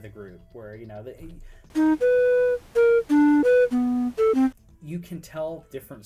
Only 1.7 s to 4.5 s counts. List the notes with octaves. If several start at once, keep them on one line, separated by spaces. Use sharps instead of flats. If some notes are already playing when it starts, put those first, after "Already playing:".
D#4
B4
A#4
D4
B4
B3
A4
C4